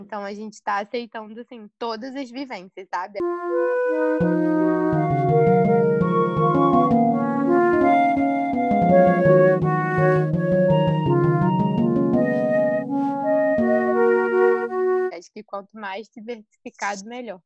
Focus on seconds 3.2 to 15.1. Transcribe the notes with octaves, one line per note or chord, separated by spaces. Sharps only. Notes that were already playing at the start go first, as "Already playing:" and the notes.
Already playing: F4
B4
D#4
F3 D#4
F#4
D#3 F5
C#3
D#3 A#4
F#3
G#3 A#4
F3 C#6
D#3 F4
C#4
B3 F5
A#3
C#4
F4
D#4
C#4 F5
C#4 F5
B3 F5
G#3
F3
F#3 C#5
F3
D#3 F#4
D#3 F#4
D#3 C#5
D#3
F3 C#5
F#3
D#3 A#5
D#3
C#3 F4
D#3
F#3 A#5
G#3
A#3 F4
C#4
B3 D#5
C#4
C#4
D#5
A#3 F#4
A#4
F#4
F#4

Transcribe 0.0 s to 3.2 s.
Então a gente está aceitando assim todas as vivências, sabe?